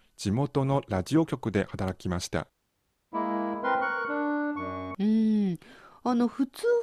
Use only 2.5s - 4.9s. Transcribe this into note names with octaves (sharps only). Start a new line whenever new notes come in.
G#3 A#3 E4
C4 A#4 B4 C6
A#4 C#6 F#6
D4
F#2 C#6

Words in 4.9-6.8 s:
うん。あの、普通